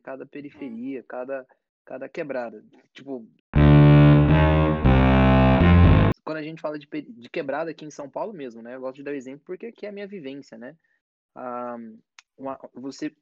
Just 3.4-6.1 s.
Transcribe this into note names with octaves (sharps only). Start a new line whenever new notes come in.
D2
D#2
C2
F2
G#1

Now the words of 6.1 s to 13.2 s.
quando a gente fala de, de quebrada aqui em São Paulo mesmo, né? Eu gosto de dar o exemplo porque aqui é a minha vivência, né? Ah, uma- você